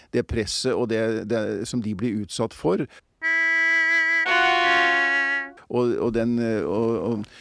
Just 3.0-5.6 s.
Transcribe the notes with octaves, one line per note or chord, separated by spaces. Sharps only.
E4
F4 F#4 F#5
C#4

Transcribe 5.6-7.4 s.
og, og den og,